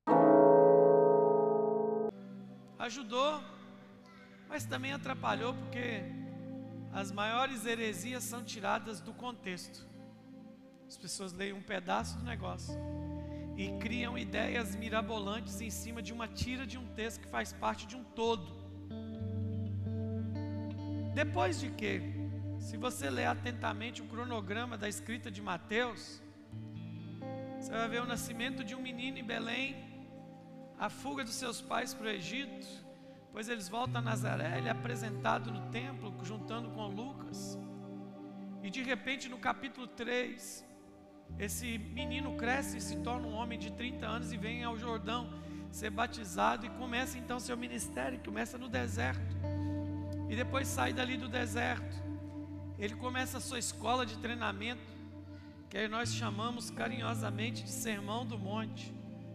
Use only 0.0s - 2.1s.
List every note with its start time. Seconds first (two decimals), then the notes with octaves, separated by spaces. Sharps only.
0.07 C#3 E3 A3 D#4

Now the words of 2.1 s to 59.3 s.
Ajudou, mas também atrapalhou porque as maiores heresias são tiradas do contexto. As pessoas leem um pedaço do negócio e criam ideias mirabolantes em cima de uma tira de um texto que faz parte de um todo. Depois de que, se você ler atentamente o cronograma da escrita de Mateus, você vai ver o nascimento de um menino em Belém, a fuga dos seus pais para o Egito, depois eles voltam a Nazaré, ele é apresentado no templo, juntando com Lucas. E de repente, no capítulo 3, esse menino cresce e se torna um homem de 30 anos e vem ao Jordão ser batizado e começa então seu ministério, começa no deserto. E depois sai dali do deserto. Ele começa a sua escola de treinamento, que nós chamamos carinhosamente de Sermão do Monte.